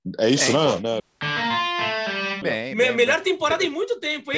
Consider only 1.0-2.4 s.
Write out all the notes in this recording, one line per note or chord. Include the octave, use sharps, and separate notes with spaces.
D3
A#3
F4
A3
G3